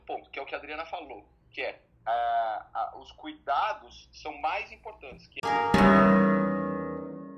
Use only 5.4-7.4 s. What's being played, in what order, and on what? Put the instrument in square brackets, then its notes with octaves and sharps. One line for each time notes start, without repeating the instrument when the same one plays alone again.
[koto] A#3 G#4 A#4
[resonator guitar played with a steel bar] E2 D#3 [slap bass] G3 [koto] C#4